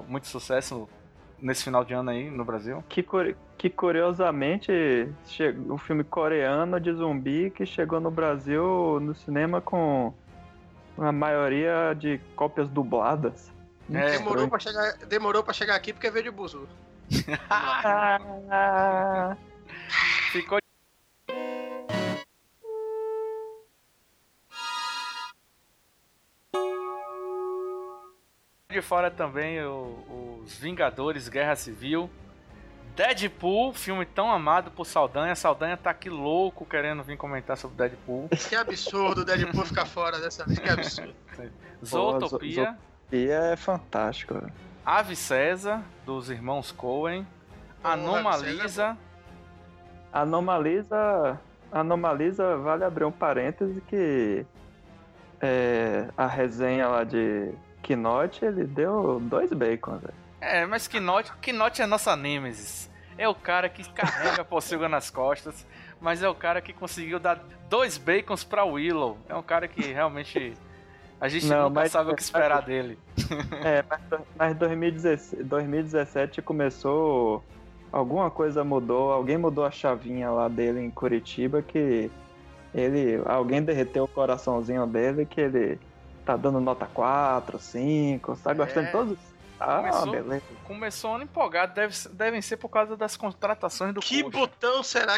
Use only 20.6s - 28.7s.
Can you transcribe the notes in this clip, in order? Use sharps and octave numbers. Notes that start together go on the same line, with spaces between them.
B3 D#4 C5
A2 D3 F#3 C#5 D#5 B5
A4
A#5 B5 D#6 F6 G#6
F#4 D5 G#5 C#6 D#6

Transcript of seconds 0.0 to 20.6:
muito sucesso nesse final de ano aí no Brasil. Que, que curiosamente, chegou, um filme coreano de zumbi que chegou no Brasil no cinema com a maioria de cópias dubladas. É, demorou, pra chegar, demorou pra chegar aqui porque veio de Buzu. Ficou